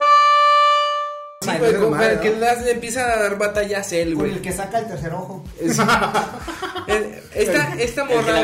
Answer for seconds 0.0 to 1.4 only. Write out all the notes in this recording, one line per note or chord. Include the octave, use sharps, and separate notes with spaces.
D5